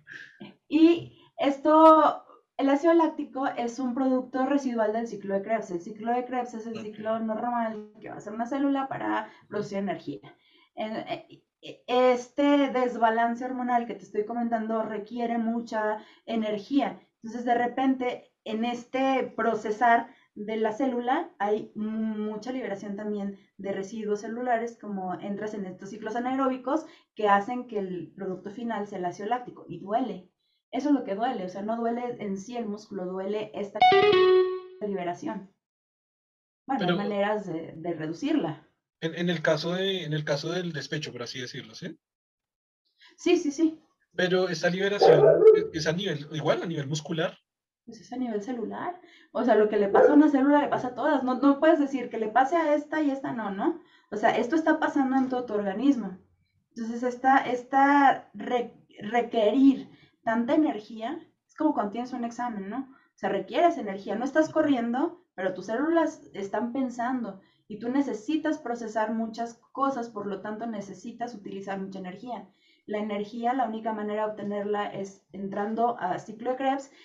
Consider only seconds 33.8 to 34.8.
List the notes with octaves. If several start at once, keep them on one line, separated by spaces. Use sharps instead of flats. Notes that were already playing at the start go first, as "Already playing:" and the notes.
F#5
G4
G#4
F#4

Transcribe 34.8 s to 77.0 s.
liberación. Bueno, hay maneras de, reducirla. En, el caso de, en el caso del despecho, por así decirlo, ¿sí? Sí, sí, sí. Pero esta liberación es a nivel, igual a nivel muscular pues es a nivel celular. O sea, lo que le pasa a una célula le pasa a todas. No, no puedes decir que le pase a esta y esta no, ¿no? O sea, esto está pasando en todo tu organismo. Entonces, esta, esta requerir tanta energía es como cuando tienes un examen, ¿no? O sea, requieres energía. No estás corriendo, pero tus células están pensando y tú necesitas procesar muchas cosas, por lo tanto necesitas utilizar mucha energía. La energía, la única manera de obtenerla es entrando a ciclo de Krebs